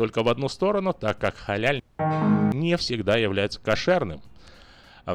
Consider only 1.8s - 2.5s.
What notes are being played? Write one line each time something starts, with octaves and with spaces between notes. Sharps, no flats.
D#3
G#2